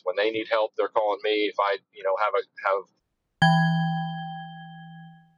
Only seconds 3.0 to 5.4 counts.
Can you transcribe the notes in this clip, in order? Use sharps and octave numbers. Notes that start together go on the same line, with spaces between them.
E3 G5 G#6 G7